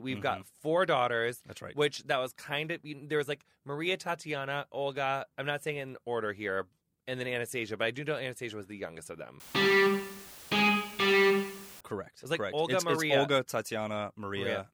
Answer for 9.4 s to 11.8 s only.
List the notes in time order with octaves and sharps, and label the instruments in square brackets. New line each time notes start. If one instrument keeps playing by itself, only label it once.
[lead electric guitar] G3
G#3
G3